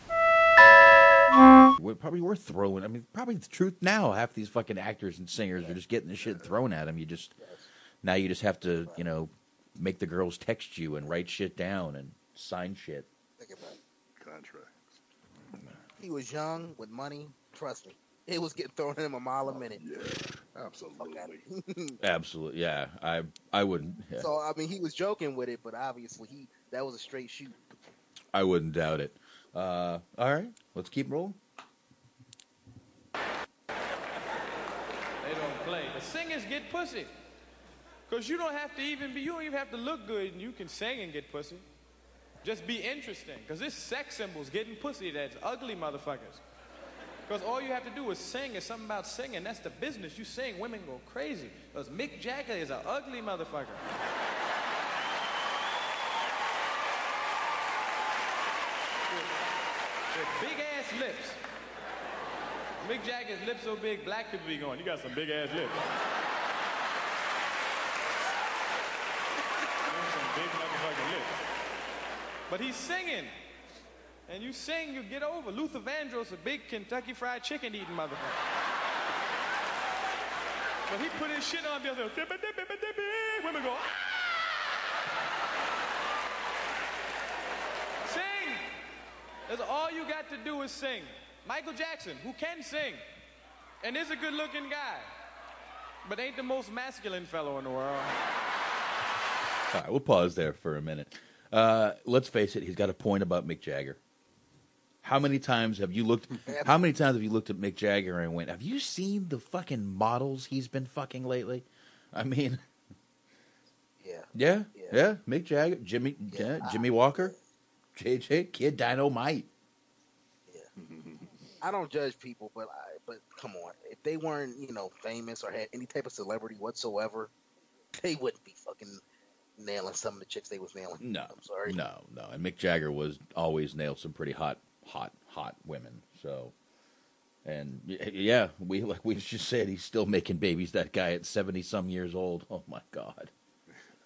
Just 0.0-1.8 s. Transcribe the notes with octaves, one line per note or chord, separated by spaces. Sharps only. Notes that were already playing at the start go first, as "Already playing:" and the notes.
E5
C#5 B5 A6
C4 C#6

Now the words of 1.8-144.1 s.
We probably were throwing. I mean, probably the truth now. Half these fucking actors and singers are just getting the shit thrown at them. You just now you just have to, you know, make the girls text you and write shit down and sign shit. Think about it. Contract. He was young with money. Trust me, it was getting thrown at him a mile a oh, minute. Yeah, absolutely. Absolutely, yeah. I I wouldn't. yeah. So I mean, he was joking with it, but obviously he that was a straight shoot. I wouldn't doubt it. Uh, all right, let's keep rolling. They don't play. The singers get pussy. Because you don't have to even be, you don't even have to look good and you can sing and get pussy. Just be interesting. Because this sex symbols getting pussy that's ugly motherfuckers. Because all you have to do is sing. It's something about singing. That's the business. You sing, women go crazy. Because Mick Jagger is an ugly motherfucker. With big ass lips. Mick Jagger's lips so big, black people be going, you got some big ass lips. Some big motherfucking lips. But he's singing. And you sing, you get over. Luther Vandross, a big Kentucky Fried Chicken eating motherfucker. But he put his shit on the other. Women go, "Ah!" Sing. That's all you got to do is sing. Michael Jackson, who can sing, and is a good looking guy, but ain't the most masculine fellow in the world. All right, we'll pause there for a minute. Uh, let's face it, he's got a point about Mick Jagger. How many times have you looked? How many times have you looked at Mick Jagger and went, "Have you seen the fucking models he's been fucking lately?" I mean, Yeah. yeah, yeah, yeah. Mick Jagger, Jimmy, yeah, Jimmie Walker, JJ, Kid Dynamite. Yeah, I don't judge people, but I, but come on, if they weren't you know famous or had any type of celebrity whatsoever, they wouldn't be fucking nailing some of the chicks they was nailing. No, I'm sorry. no, no. And Mick Jagger was always nailed some pretty hot, hot, hot women. So, and yeah, we like we just said, he's still making babies. That guy at seventy some years old. Oh my god.